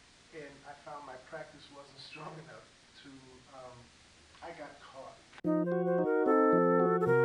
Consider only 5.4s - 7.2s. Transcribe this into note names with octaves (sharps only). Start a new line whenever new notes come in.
F3 D#4
C5
F#4
C5
D#4
A#4
C4 A4
F3
F#4
A4
C3 A#4